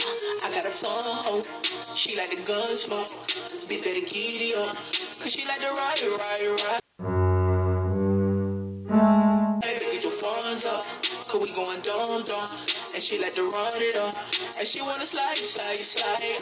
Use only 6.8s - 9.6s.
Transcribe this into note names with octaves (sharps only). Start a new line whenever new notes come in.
F#2
G2
G#3 A3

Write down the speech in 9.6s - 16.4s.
Better get your phones up. Cause we going dumb, dumb. And she like to run it up. And she wanna slide, slide, slide.